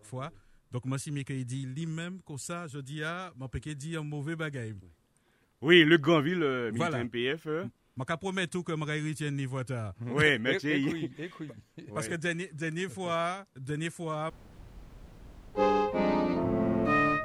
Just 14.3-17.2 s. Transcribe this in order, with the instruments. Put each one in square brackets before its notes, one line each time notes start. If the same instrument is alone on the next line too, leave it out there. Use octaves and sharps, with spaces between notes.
[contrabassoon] G2 [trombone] G#4 [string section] C5
[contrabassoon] F2 [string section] G3 D4 D#4 [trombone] G#3
[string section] C#2 A2 [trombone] A3
[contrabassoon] D3 [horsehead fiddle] D#5